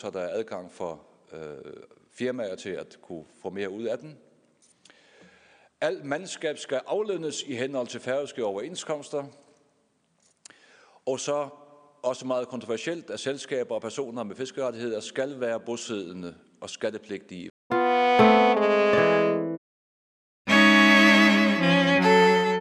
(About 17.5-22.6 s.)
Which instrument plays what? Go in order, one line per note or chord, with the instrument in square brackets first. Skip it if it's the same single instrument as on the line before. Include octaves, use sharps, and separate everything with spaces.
[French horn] B3 [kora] F4
[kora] A3 C4
[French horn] G#3
[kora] E3 D5
[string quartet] G#3 C#4 D#4 C#5 E5 C#6
F3 C#4
F#3 A4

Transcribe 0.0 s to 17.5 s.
så der er adgang for øh, firmaer til at kunne få mere ud af den. Alt mandskab skal aflønnes i henhold til færøske overenskomster. Og så også meget kontroversielt, at selskaber og personer med fiskerettigheder skal være bosiddende og skattepligtige i